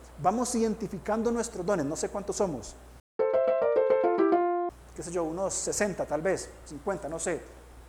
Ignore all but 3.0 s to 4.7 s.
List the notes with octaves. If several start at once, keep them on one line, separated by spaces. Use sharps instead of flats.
A4 C5
C5 E5
C5 E5
A#4 D5
A4 C5
A4 C5
F4 A4
E4 G4
F4